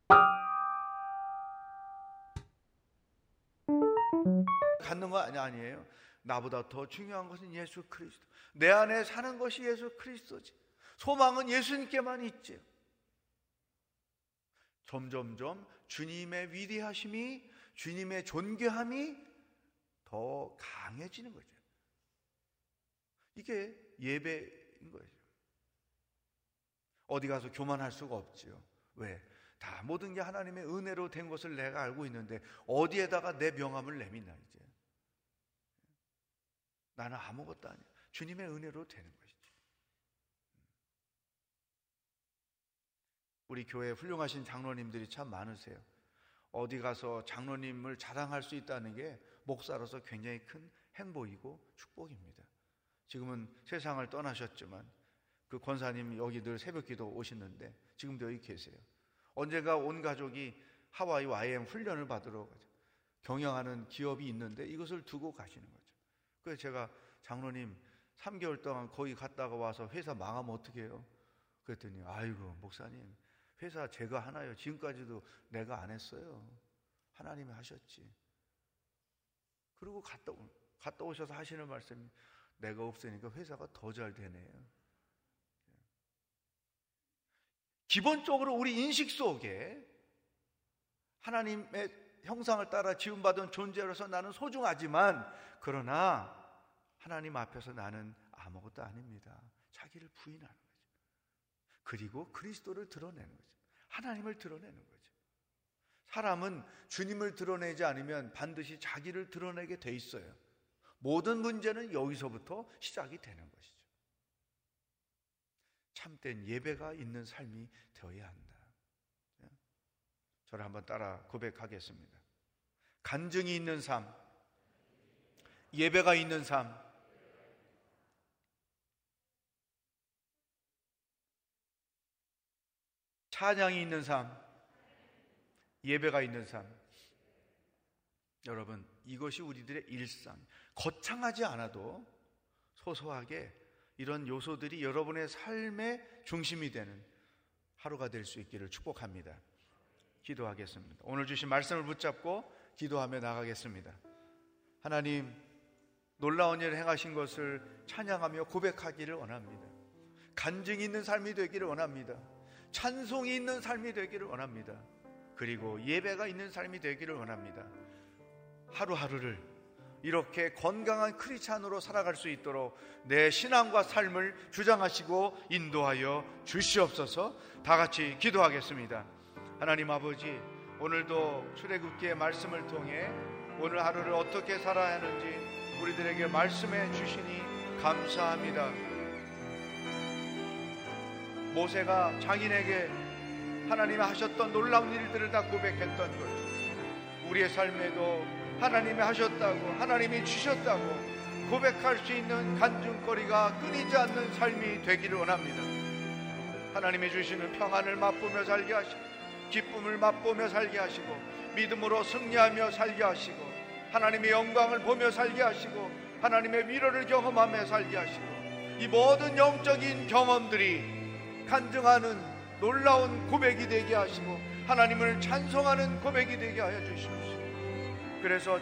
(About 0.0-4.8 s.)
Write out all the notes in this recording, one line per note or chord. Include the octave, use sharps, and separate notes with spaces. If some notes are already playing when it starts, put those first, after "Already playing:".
G5 D6 D#6 F6
D4
A4
A#5
E4
F#3
C#6
D5